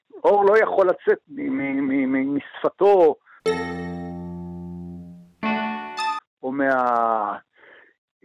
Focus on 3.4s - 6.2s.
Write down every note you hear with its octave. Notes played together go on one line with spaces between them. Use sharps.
F2 A4 A#6
A3 D4 F#4
A5 D#6 A6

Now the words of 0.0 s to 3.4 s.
אור לא יכול לצאת משפתו